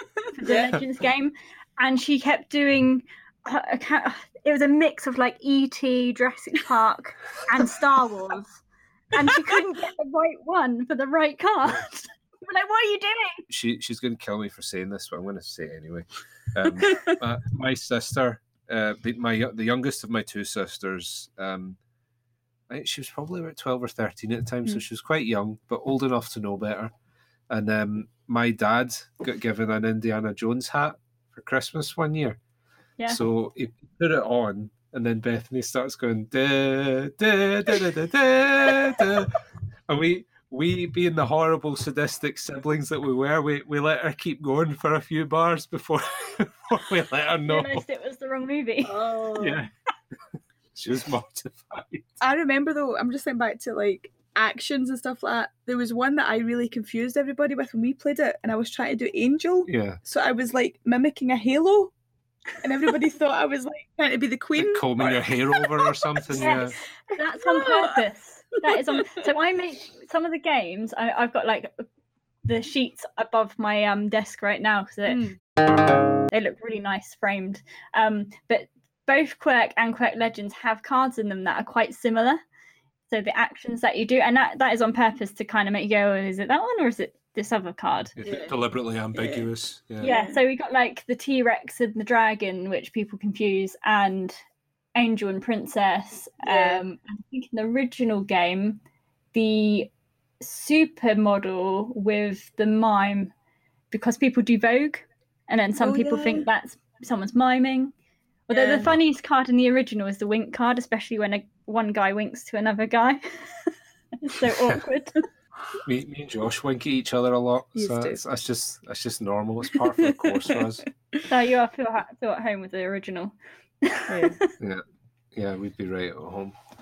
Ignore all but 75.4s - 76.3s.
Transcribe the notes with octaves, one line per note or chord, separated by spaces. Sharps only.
D#3
G#2
D#3
C#3